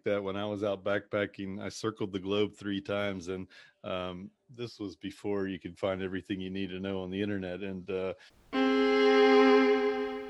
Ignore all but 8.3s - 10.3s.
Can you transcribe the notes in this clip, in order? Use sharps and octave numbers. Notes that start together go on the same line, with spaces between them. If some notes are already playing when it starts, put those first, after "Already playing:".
C4 G#4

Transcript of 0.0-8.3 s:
that when I was out backpacking. I circled the globe three times, and um, this was before you could find everything you need to know on the internet and uh,